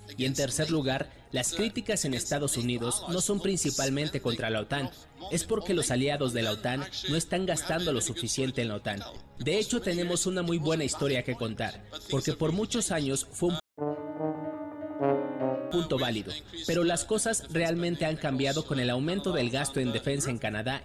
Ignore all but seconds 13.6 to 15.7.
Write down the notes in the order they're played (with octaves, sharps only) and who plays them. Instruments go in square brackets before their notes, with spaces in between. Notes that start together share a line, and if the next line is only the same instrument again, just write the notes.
[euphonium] D3 [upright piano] D4
[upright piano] D#4
D4
D#4
[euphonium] D#3 [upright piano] D4
[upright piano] D#4
D4
D#4
D4
D#4
D4
D#4
D4
[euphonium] C#3 [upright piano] D#4
[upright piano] C4 D4
[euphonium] C3 [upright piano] C#4 D#4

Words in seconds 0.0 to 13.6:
Y en tercer lugar, las críticas en Estados Unidos no son principalmente contra la OTAN, es porque los aliados de la OTAN no están gastando lo suficiente en la OTAN. De hecho, tenemos una muy buena historia que contar, porque por muchos años fue un